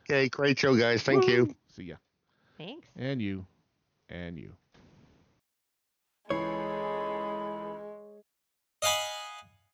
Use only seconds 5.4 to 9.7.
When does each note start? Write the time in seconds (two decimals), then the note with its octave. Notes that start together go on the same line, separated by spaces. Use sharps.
6.30 C#2 E3 G#3 G#4 A4 C#5 B5 C7
8.82 D#5 F5 F#5 G#5 B5